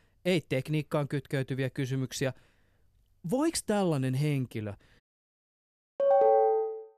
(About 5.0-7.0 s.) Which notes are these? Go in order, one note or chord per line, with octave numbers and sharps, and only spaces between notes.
C#5
G5
A4